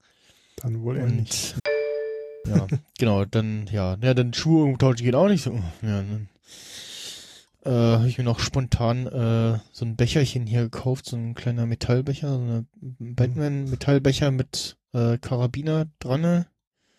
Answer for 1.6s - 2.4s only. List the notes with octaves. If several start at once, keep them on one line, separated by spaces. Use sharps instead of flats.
A4 D5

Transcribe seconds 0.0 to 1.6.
Dann wohl eher nicht.